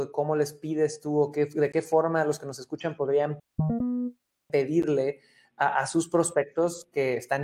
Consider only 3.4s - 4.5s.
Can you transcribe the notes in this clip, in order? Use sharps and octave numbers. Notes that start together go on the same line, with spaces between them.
D#3
A#3
B3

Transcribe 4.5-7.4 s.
pedirle a, sus prospectos que están